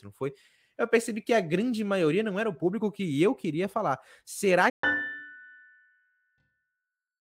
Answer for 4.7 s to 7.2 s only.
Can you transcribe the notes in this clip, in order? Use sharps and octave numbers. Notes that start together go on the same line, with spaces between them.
F#6 A6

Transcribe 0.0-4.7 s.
não foi. Eu percebi que a grande maioria não era o público que eu queria falar. Será